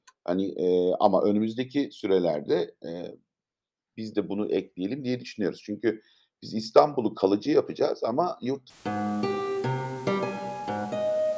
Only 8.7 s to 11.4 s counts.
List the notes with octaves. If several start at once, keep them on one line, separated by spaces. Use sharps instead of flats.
G#2
G4
C3
G3
G#5
G#2
D#5